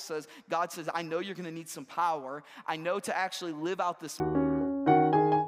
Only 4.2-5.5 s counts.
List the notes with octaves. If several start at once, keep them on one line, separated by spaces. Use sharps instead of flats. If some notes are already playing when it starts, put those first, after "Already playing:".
Already playing: D#2 F#4 F#5
C#4
C#4
D#3 F#4 F#5
D#3 G#4 G#5
G#5